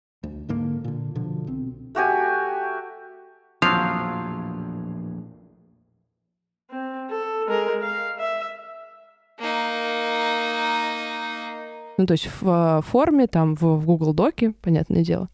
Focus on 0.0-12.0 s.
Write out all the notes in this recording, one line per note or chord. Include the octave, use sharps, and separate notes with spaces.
D2
G#2 D3 A#3
A#2 D3
B2 D3 F3
B1 C4
A3 F#4 G4 G#5
A#1 E2 A2 F3 F#3 F5
C4
A4
G#3 A#4
F5
E5
A#3 D#4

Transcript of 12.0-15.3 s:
Ну, то есть в э, форме, там, в, в Google Доке, понятное дело.